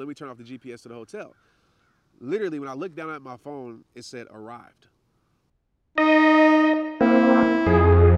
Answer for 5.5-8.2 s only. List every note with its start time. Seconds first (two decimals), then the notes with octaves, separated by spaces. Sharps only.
5.98 D#4 D#5
7.01 A#3 C4 E4
7.66 F2 G#4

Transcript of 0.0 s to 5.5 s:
Let me turn off the GPS to the hotel. Literally, when I looked down at my phone, it said arrived.